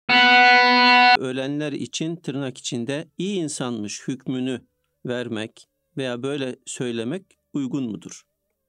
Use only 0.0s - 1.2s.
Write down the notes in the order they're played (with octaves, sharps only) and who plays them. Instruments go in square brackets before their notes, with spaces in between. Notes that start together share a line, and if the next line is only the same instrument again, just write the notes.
[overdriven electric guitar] B3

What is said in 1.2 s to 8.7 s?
ölenler için tırnak içinde iyi insanmış hükmünü vermek veya böyle söylemek uygun mudur?